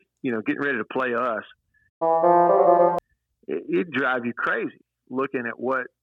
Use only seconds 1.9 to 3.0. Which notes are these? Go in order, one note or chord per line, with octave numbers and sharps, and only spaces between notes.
E3
F3
G3
F#3
F3
F3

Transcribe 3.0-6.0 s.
it, would drive you crazy looking at what